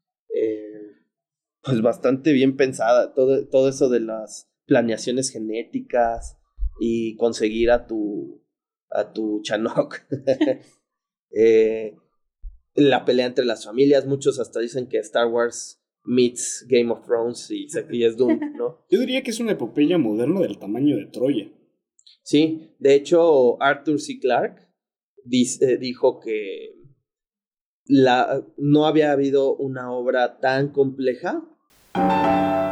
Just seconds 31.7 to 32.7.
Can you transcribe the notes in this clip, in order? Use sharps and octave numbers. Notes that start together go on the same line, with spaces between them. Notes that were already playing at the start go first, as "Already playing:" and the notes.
F#2 D3 F#3 G5
A5
E5 G5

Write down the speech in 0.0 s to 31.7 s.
eh, pues bastante bien pensada. Todo, todo eso de las planeaciones genéticas y conseguir a tu, a tu Chanok. Eh, la pelea entre las familias, muchos hasta dicen que Star Wars meets Game of Thrones y, es Doom, ¿no? Yo diría que es una epopeya moderna del tamaño de Troya. Sí, de hecho Arthur C. Clarke dice, dijo que la, no había habido una obra tan compleja